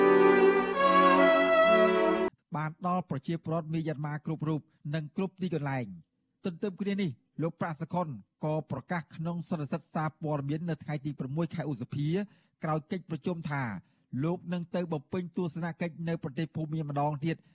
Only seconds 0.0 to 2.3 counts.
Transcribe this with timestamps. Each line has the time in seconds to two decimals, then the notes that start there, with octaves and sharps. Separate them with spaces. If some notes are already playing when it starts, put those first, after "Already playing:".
Already playing: D3 F#3 B3 D4 G4
0.75 F#3 C#4 E4 C#5
1.20 E5
1.63 F#3 A3 E4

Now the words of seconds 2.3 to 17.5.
បានដល់ប្រជាពលរដ្ឋមីយ៉ាន់ម៉ាគ្រប់រូបនិងគ្រប់ទីកន្លែងទន្ទឹមគ្នានេះលោកប្រាក់សខុន ក៏ប្រកាសក្នុងសន្និសីទសារព័ត៌មាននៅថ្ងៃទី6ខែឧសភា ក្រោយកិច្ចប្រជុំថាលោកនឹងទៅបំពេញទស្សនកិច្ចនៅប្រទេសភូមាម្ដងទៀត